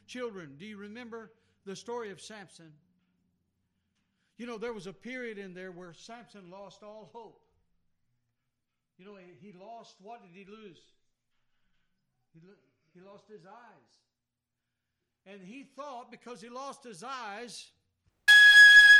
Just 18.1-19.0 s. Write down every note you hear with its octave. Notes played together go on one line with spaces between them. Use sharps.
G#6